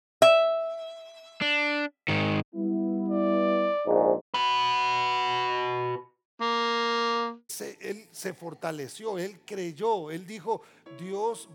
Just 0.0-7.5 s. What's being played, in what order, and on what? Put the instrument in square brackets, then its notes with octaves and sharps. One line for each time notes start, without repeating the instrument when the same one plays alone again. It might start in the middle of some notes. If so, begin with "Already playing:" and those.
[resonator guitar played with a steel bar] E5
[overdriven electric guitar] D4
G#2 D#3
[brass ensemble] G3 B3 E4
[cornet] D5
[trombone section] A#1 G#2
[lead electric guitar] F#4 B4
[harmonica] A#3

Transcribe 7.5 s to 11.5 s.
se, él se fortaleció, él creyó, él dijo, Dios